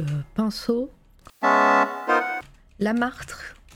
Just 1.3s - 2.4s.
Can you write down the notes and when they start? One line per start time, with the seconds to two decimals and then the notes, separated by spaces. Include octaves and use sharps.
1.43 G#3 B3 C#4 E5 A5
2.08 B3 D#4 F4 A#4 C5
2.20 F#5